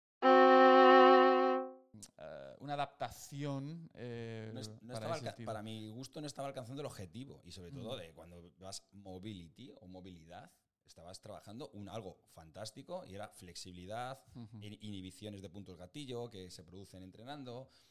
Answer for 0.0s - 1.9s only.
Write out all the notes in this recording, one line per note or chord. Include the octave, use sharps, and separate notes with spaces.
C4 F#4